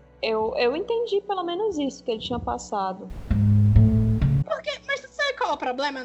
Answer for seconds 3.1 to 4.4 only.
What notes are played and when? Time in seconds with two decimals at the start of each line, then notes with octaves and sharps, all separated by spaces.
3.30 G#2
3.76 A2
4.21 C#3